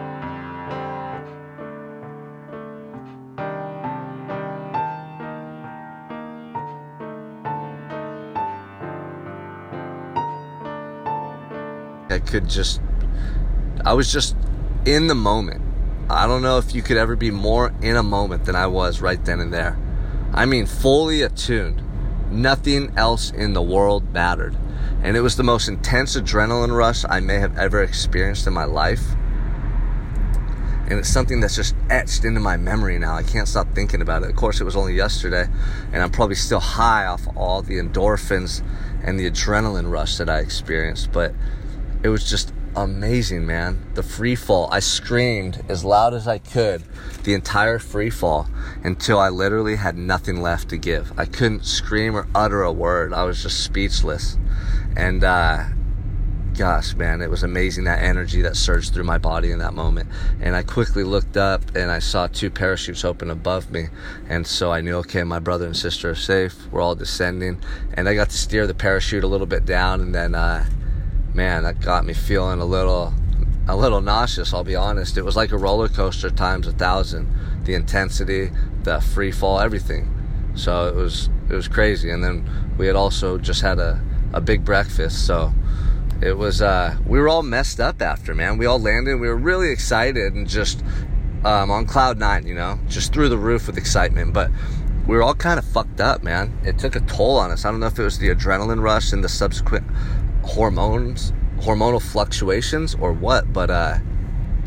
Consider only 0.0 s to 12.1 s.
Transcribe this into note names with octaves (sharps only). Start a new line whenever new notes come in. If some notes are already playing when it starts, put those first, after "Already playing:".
Already playing: F2 D3 G3 C4
F2
D3 G3 C4
D3
A3 D4
D3
A3 D4
C3
D#3 G3 D4
C3 A5
D#3 G3 D4
D#3 A5
A#3 D#4
D#3
A#3 D#4
D3 A#5
A3 D#4
D3 A5
A3 D#4
G2 A5
D3 F3 C4 D#4
G2
D3 F3 C4 D#4
D3 A#5
A3 D4
D3 A5
A3 D4